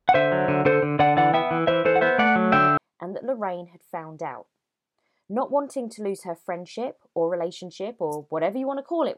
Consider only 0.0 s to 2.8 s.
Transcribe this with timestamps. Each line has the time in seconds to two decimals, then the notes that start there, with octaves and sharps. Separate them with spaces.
0.09 F#5
0.14 D3 C5 E5
0.32 F#3
0.48 D3
0.65 D3 A4 C5
0.83 D3
0.99 D3 D5 F#5
1.17 E3 D5 F#5
1.34 B3 E5 G5
1.51 E3
1.67 E3 C5 E5
1.85 E3 A4 C5
1.96 F#5
2.01 B3 C5 E5
2.18 A3 D5 F#5
2.36 F#3
2.52 D3 E5 G5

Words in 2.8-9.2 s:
and that Lorraine had found out. Not wanting to lose her friendship or relationship or whatever you want to call it